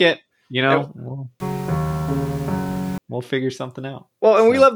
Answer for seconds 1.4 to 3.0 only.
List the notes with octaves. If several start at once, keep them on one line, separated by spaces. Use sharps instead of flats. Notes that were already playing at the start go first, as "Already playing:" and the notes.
Already playing: C#3 F#3
D#2
C#3
F#2